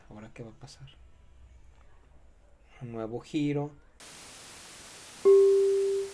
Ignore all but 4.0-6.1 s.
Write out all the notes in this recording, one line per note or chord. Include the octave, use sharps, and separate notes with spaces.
G4